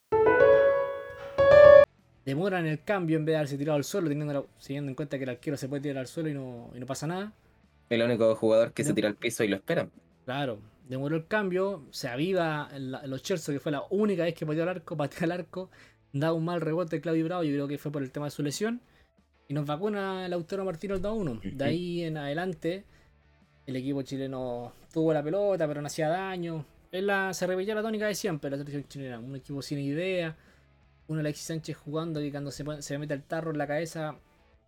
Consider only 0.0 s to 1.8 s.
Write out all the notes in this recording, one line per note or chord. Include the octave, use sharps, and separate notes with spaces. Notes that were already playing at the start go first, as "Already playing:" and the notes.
A4
B4
C#5
C#5
D5
C#5